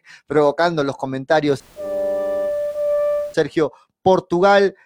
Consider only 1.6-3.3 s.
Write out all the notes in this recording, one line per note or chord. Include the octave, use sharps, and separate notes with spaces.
G#2 G3 D4 D5
D5